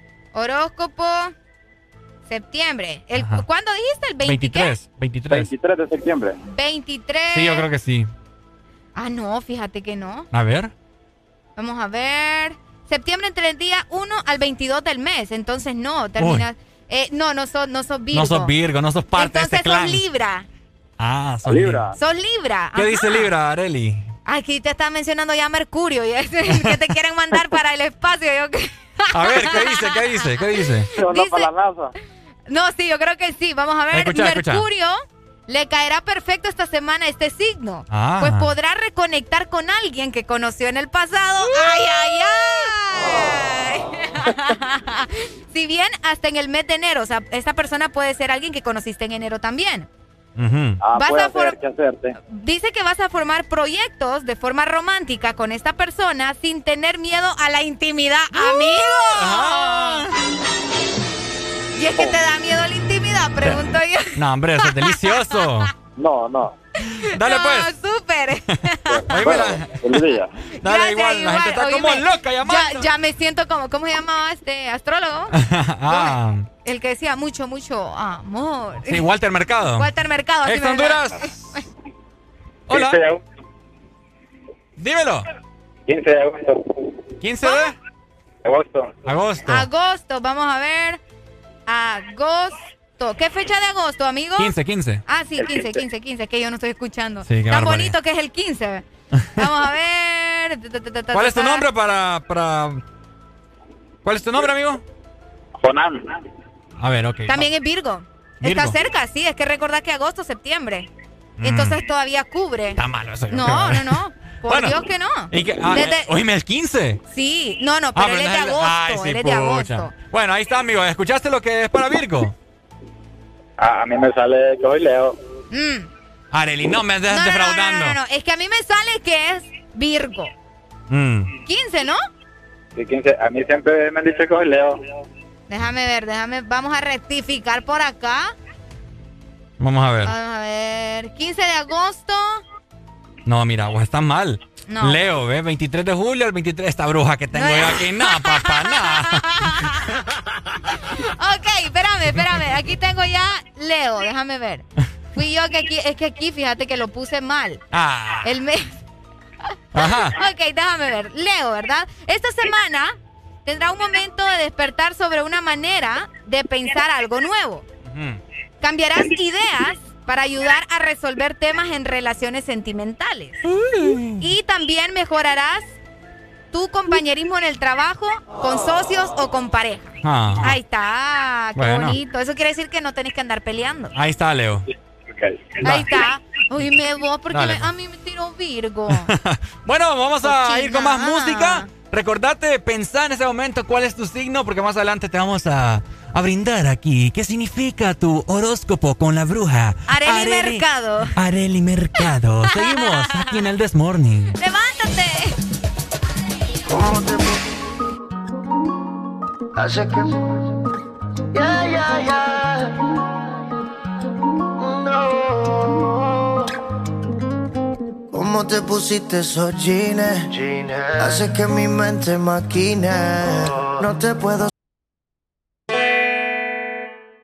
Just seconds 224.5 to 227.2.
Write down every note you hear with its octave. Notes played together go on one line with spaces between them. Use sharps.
A3 B3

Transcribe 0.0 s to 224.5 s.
Horóscopo. Septiembre. El, Ajá. ¿Cuándo dijiste? ¿El 20 qué? 23, 23. 23 de septiembre. 23. Sí, yo creo que sí. Ah, no, fíjate que no. A ver. Vamos a ver. Septiembre entre el día 1 al 22 del mes. Entonces no, termina. Eh, no, no sos, no sos Virgo. No sos Virgo, no sos parte Entonces de este clan. sos Libra. Ah, sos Libra. Sos Libra. ¿Qué ajá. dice Libra, Areli? Aquí te está mencionando ya Mercurio. Y es que te quieren mandar para el espacio. Yo A ver, ¿qué dice? ¿Qué dice? ¿Qué dice? Dice- para la NASA. No, sí, yo creo que sí. Vamos a ver. Escucha, escucha. Mercurio le caerá perfecto esta semana a este signo. Ah. Pues podrá reconectar con alguien que conoció en el pasado. ¡Ay, ay, ay! si bien hasta en el mes de enero, o sea, esta persona puede ser alguien que conociste en enero también. Ah, Vas a for- hacer, que hacerte. Dice que vas a formar proyectos de forma romántica con esta persona sin tener miedo a la intimidad, amigo. Y es que te da miedo la intimidad, pregunto yo. No, hombre, eso es delicioso. No, no. Dale, no, pues. súper. Oíme la- Feliz día. Dale, Gracias, igual, la gente está como Oíme, loca llamando. Ya, ya me siento como, ¿cómo se llamaba este astrólogo? ah, El que decía mucho, mucho amor. sí, Walter Mercado. Walter Mercado. Ex me- Honduras. Hola. 15 de agosto. Dímelo. 15 de agosto. 15 de Agosto. agosto. Agosto, vamos a ver. Agosto. ¿Qué fecha de agosto, amigo? 15, 15. Ah, sí, 15, 15, 15, que yo no estoy escuchando. Sí, qué Tan barbaridad. bonito que es el 15. Vamos a ver. ¿Cuál es tu nombre para, para... ¿Cuál es tu nombre, amigo? Jonán. A ver, ok. También es Virgo. Está cerca, sí. Es que recordar que agosto, septiembre. Mm. Entonces todavía cubre. Está malo eso. yo No, no, no. Por Bueno. Dios que no. ¿Y qué? Ah, Desde- eh, oíme, el 15. Sí, no, no, pero Ah, él es de no agosto. Ay, sí, él es de agosto. Bueno, ahí está, amigo. ¿Escuchaste lo que es para Virgo? Ah, a mí me sale que hoy leo. Mm. Areli, no me estés No, no, no, defraudando. no, no, no, Es que a mí me sale que es Virgo. Mm. 15, ¿no? Sí, 15. A mí siempre me han dicho que hoy leo. Déjame ver, déjame. Vamos a rectificar por acá. Vamos a ver. Vamos a ver. 15 de agosto. No, mira, vos estás mal. No. Leo, ¿ves? 23 de julio, el 23. Esta bruja que tengo No. yo aquí. No, papá, no. Ok, espérame, espérame. Aquí tengo ya Leo, déjame ver. Fui yo que aquí, es que aquí fíjate que lo puse mal. Ah. El mes. Ajá. Ok, déjame ver. Leo, ¿verdad? Esta semana tendrá un momento de despertar sobre una manera de pensar algo nuevo. Cambiarás ideas para ayudar a resolver temas en relaciones sentimentales. Y también mejorarás tu compañerismo en el trabajo, con socios o con pareja. Ah. Ahí está, qué Bueno. bonito. Eso quiere decir que no tenés que andar peleando. Ahí está, Leo. Ahí está. Uy, me voy porque Dale, me- a mí me tiró Virgo. Bueno, vamos a Cochina. ir con más música. Recordate, pensá en ese momento cuál es tu signo, porque más adelante te vamos a, a brindar aquí. ¿Qué significa tu horóscopo con la bruja? Areli Mercado. Areli Mercado. Seguimos aquí en el This Morning. ¡Levántate! Hace que. Ya, ya, ya. ¿Cómo te pusiste esos jeans? Hace que mi mente maquine. No te puedo